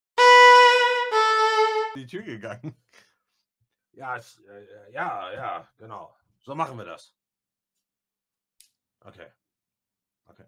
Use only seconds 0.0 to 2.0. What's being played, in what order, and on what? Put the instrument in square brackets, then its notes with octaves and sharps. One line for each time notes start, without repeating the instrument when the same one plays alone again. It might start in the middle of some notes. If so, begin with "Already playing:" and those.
[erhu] B4
A4